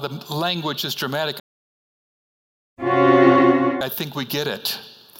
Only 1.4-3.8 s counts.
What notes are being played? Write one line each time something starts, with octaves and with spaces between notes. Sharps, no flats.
C3 C#4 F4 F#4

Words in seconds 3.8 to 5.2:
I think we get it.